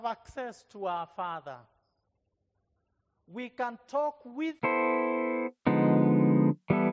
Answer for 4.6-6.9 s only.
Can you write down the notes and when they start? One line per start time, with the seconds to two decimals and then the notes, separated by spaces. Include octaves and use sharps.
4.63 B3 E4 A4 C5
5.67 D3 F3 G#3 B3 D#4
6.70 E3 G3 B3 E4 A4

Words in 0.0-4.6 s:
access to our Father. we can talk with